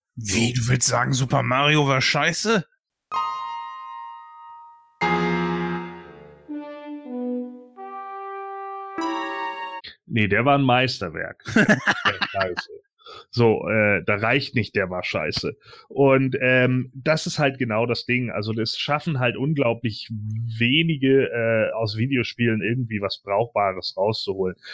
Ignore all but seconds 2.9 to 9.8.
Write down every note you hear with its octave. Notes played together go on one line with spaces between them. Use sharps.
A#5 C6 D#6
E2 F3 G#4 A#5 C7
D2
D4
B3
G4
E4 C#5 A#5 B5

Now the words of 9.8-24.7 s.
Nee, der war ein Meisterwerk. So, äh, da reicht nicht, der war scheiße. Und ähm, das ist halt genau das Ding. Also das schaffen halt unglaublich wenige äh, aus Videospielen irgendwie was Brauchbares rauszuholen.